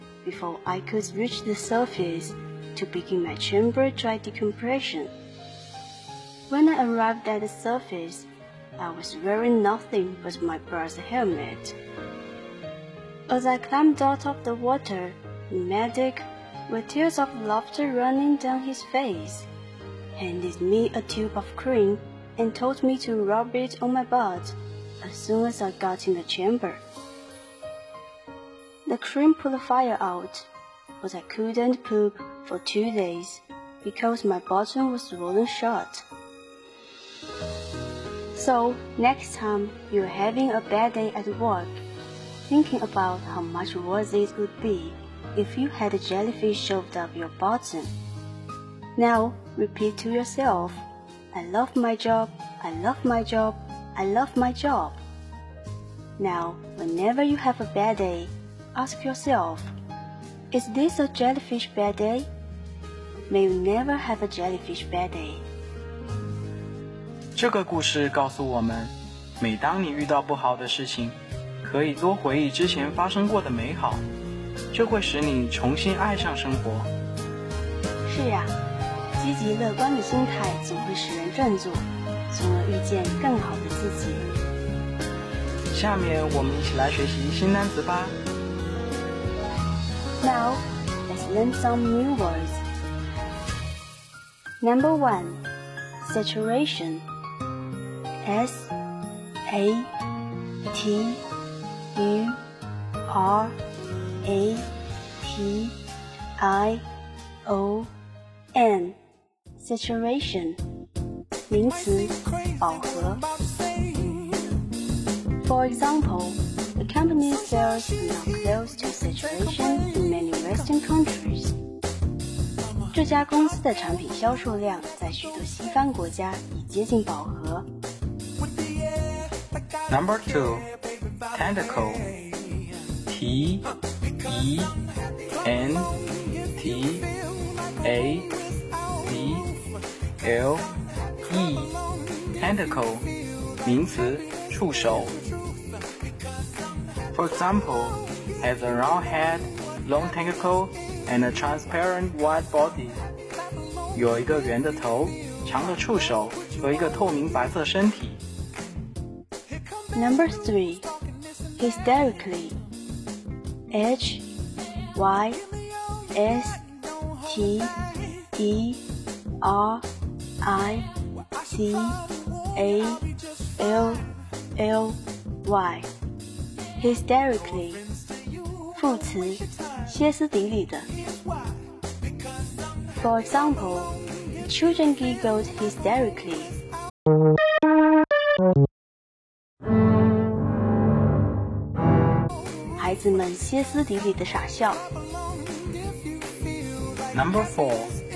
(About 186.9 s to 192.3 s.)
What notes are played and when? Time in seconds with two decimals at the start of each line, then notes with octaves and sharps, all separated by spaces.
187.06 D#3
187.38 D#5
187.63 D#4
188.11 D5
188.38 F#3
188.56 C#3
189.64 A#1 G2 A3
190.32 G1 D2 G#2
191.79 G1 C#2 B2 E3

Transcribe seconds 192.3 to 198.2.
孩子们歇斯底里的傻笑。Number four,